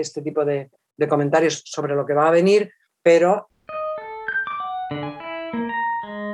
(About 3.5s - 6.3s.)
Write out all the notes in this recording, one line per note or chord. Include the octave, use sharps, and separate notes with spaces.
D#5
A4
G6
D6
F#5
D3
G#5
E4
A#3
A#5
G#3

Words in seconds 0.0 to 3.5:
este tipo de, de comentarios sobre lo que va a venir, pero